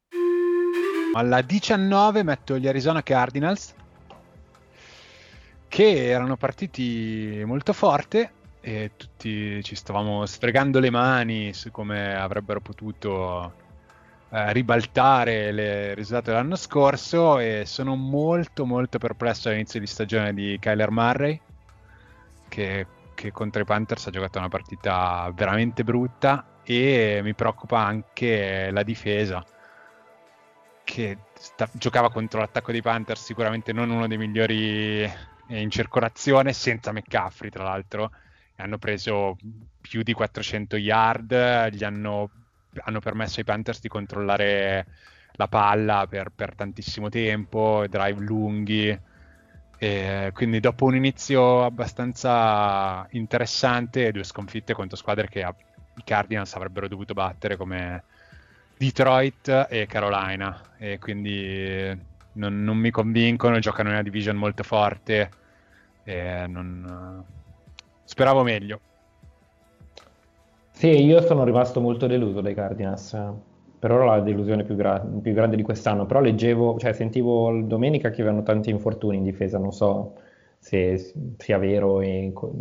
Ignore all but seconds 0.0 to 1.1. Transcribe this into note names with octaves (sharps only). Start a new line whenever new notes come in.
F4
F4
G4
E4